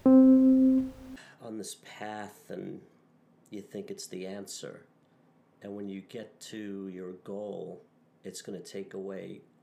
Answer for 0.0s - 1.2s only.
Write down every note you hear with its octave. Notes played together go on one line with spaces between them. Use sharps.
C4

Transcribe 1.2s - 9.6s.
on this path and you think it's the answer. And when you get to your goal, it's going to take away